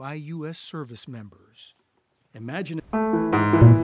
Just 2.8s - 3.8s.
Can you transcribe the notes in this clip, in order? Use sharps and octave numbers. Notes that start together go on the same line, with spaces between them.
A3
E3
G#2
E3
A#2